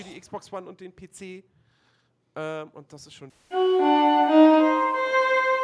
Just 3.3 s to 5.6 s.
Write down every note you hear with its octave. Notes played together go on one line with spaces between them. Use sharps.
F#4
D4 F#5
D#4
C5
C5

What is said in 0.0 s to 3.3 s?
die Xbox One und den PC. Ähm, und das ist schon